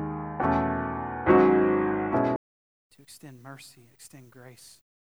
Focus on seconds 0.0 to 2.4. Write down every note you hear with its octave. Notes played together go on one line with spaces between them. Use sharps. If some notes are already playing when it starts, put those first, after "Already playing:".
Already playing: D#2 D#3 G#3 D#4
E2 B2 A3 C#4
G#1 G#2 F#3 C#4 F#4
B2 G#3 C#4 E4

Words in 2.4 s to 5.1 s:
to extend mercy, extend grace,